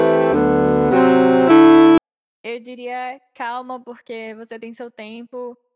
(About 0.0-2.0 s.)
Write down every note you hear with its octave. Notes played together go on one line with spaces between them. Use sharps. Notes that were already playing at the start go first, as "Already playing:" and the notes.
Already playing: E3 A3 C4 G4 B4
D2 D3 F#3 B3
C3 F#3 C4
D3 A3 E4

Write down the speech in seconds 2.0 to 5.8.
eu diria calma porque você tem seu tempo